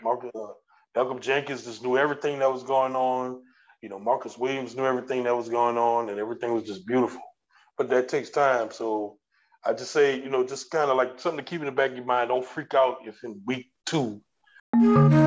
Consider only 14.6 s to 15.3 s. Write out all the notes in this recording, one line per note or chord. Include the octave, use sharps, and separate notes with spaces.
A#3
G#4
D3
D#4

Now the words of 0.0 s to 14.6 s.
Marcus, uh, Malcolm Jenkins just knew everything that was going on. You know, Marcus Williams knew everything that was going on, and everything was just beautiful. But that takes time, so I just say, you know, just kind of like something to keep in the back of your mind. Don't freak out if in week two,